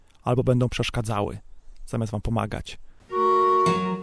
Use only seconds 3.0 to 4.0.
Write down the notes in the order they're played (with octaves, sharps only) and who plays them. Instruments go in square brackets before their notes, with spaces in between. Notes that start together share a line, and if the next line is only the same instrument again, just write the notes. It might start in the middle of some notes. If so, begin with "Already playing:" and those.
[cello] A3 A#4 [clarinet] F#4
[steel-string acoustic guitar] F#3